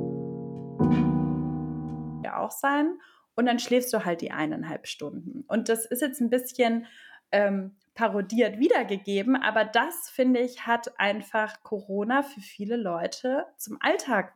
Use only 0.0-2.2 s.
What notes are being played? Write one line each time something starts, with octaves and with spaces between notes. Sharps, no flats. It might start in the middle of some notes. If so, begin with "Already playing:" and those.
Already playing: C#3 F3 A#3 C#4
D#2 D#3 F#3 B3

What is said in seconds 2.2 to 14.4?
ja auch sein. Und dann schläfst du halt die eineinhalb Stunden. Und das ist jetzt ein bisschen ähm, parodiert wiedergegeben, aber das, finde ich, hat einfach Corona für viele Leute zum Alltag